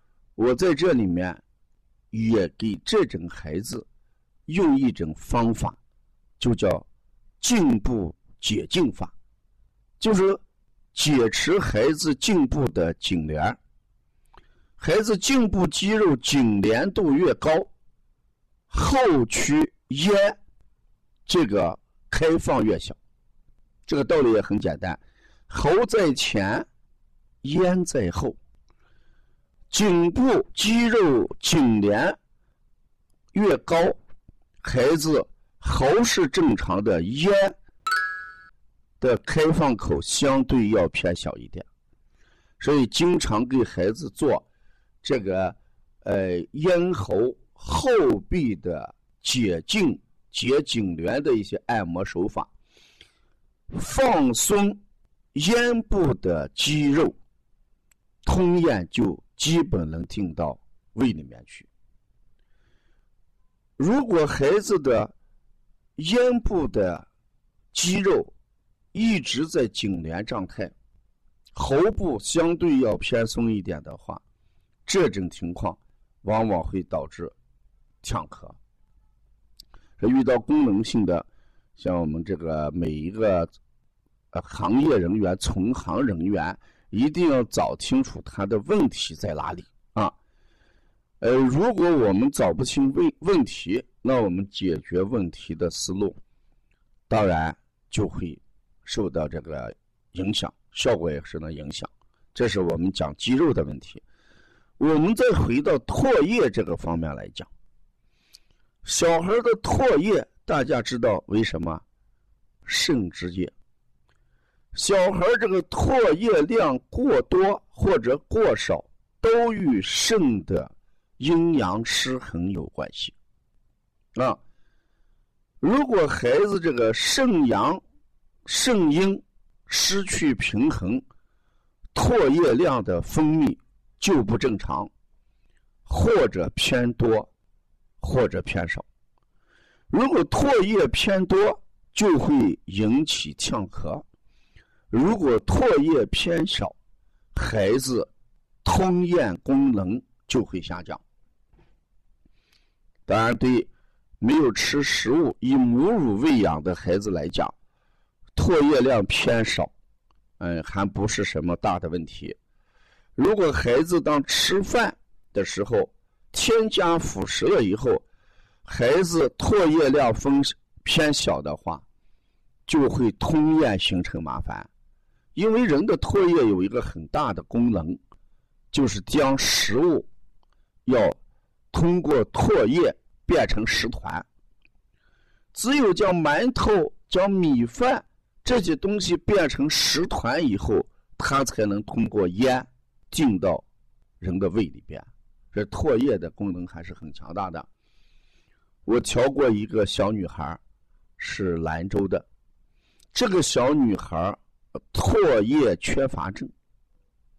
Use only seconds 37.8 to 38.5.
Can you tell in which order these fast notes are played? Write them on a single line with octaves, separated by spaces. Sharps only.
E6 F#6 G#6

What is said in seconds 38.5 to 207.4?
的开放口相对要偏小一点，所以经常给孩子做这个呃咽喉后壁的解颈解颈连的一些按摩手法，放松咽部的肌肉，通咽就。基本能进到胃里面去。如果孩子的咽部的肌肉一直在颈连状态，喉部相对要偏松一点的话，这种情况往往会导致呛咳。遇到功能性的，像我们这个每一个呃行业人员、从行人员。一定要找清楚他的问题在哪里啊！呃，如果我们找不清问问题，那我们解决问题的思路，当然就会受到这个影响，效果也受到影响。这是我们讲肌肉的问题。我们再回到唾液这个方面来讲，小孩的唾液，大家知道为什么？肾之液。小孩这个唾液量过多或者过少，都与肾的阴阳失衡有关系。啊，如果孩子这个肾阳、肾阴失去平衡，唾液量的分泌就不正常，或者偏多，或者偏少。如果唾液偏多，就会引起呛咳。如果唾液偏少，孩子吞咽功能就会下降。当然，对没有吃食物、以母乳喂养的孩子来讲，唾液量偏少，嗯，还不是什么大的问题。如果孩子当吃饭的时候添加辅食了以后，孩子唾液量分偏小的话，就会吞咽形成麻烦。因为人的唾液有一个很大的功能，就是将食物要通过唾液变成食团。只有将馒头、将米饭这些东西变成食团以后，它才能通过咽进到人的胃里边。这唾液的功能还是很强大的。我调过一个小女孩，是兰州的，这个小女孩。唾液缺乏症，